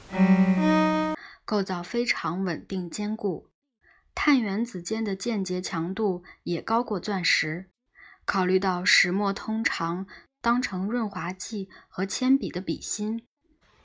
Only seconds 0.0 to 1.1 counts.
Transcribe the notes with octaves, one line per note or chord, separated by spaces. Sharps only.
F#3 G3
D#4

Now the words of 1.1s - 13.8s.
构造非常稳定坚固，碳原子间的间接强度也高过钻石。考虑到石墨通常当成润滑剂和铅笔的笔芯，